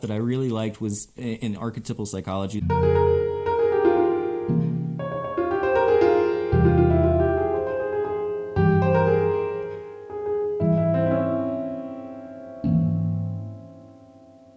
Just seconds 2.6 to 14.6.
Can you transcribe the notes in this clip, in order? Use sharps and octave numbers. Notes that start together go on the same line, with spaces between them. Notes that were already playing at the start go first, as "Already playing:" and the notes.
Already playing: F2 C#3 F3 A#3
A#4
G#4
A#4
A#4
G#4
G4
F4
F4
C3 E3 A#3 C#4
C#5
C#5
C#5
F4
G4
C5
A#4
G#4
F4
E2 C3 E3 G3 G4
F4
F4
E4
F4
G4
G#4
C5
C5
G#4
G#4
G#4
G2 E3 G3 G4
C5
A#4
G#4
G#4
G#4
G#2 E3 G3 E4
E4
C4
E4
C#4
G#2 E3 A#3 C#4